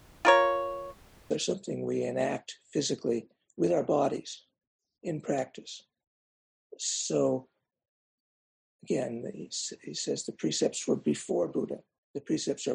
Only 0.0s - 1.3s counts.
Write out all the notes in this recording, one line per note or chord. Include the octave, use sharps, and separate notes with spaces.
F4 A#4 C#5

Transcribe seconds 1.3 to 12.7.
are something we enact physically with our bodies in practice. So, again, he, he says the precepts were before Buddha. The precepts are